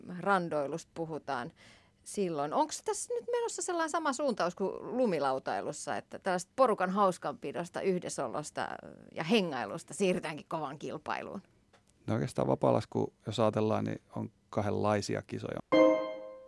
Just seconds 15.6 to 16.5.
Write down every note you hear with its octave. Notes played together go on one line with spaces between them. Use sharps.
D#4 C5 C6